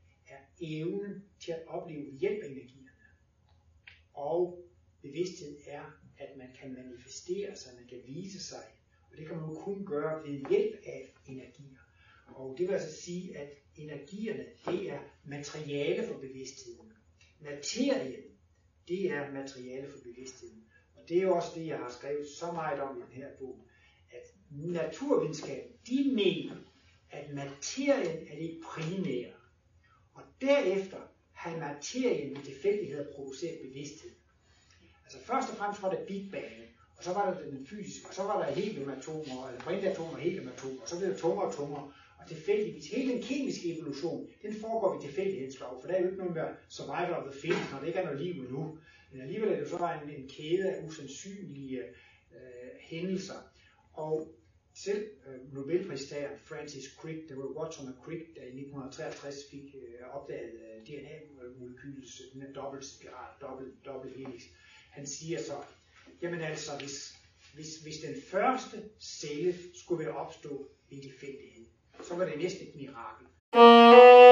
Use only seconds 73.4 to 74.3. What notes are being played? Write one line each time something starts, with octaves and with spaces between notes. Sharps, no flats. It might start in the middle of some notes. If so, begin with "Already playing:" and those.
A#3
B3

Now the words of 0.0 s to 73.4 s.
er evnen til at opleve ved hjælp af energierne. Og bevidsthed er, at man kan manifestere sig, man kan vise sig, og det kan man jo kun gøre ved hjælp af energier. Og det vil altså sige, at energierne, det er materiale for bevidstheden. Materien, det er materiale for bevidstheden. Og det er også det, jeg har skrevet så meget om i den her bog, at naturvidenskaben, de mener, at materien er det primære. Og derefter har materien med tilfældigheder produceret bevidsthed. Altså først og fremmest var det Big Bang, og så var der den fysiske, og så var der heliumatomer, eller brintatomer og heliumatomer, og så blev det tungere og tungere. Og tilfældigvis, hele den kemiske evolution, den foregår ved tilfældighedslov, for der er jo ikke noget med survival of the fittest, når det ikke er noget liv endnu. Men alligevel er det så bare en, en kæde af usandsynlige øh, hændelser. Og selv øh, Nobelpristageren Francis Crick, der var Watson og Crick, der i 1963 fik øh, opdaget øh, DNA-molekylets den her dobbelt spiral, dobbelt, dobbelt helix, han siger så, jamen altså, hvis, hvis, hvis den første celle skulle være opstået ved tilfældighed, så var det næsten et mirakel.